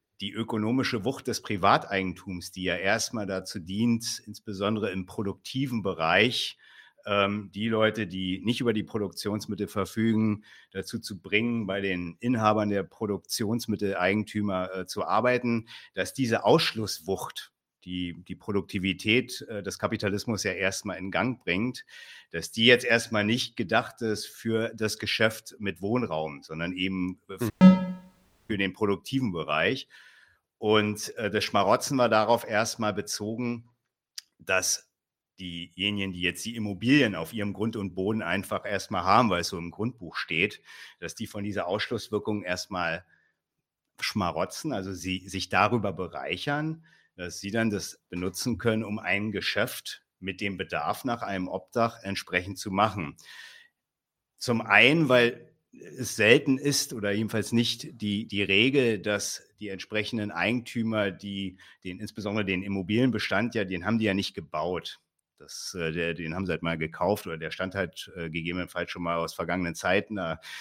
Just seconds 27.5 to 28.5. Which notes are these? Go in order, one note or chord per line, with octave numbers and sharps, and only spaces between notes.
F#3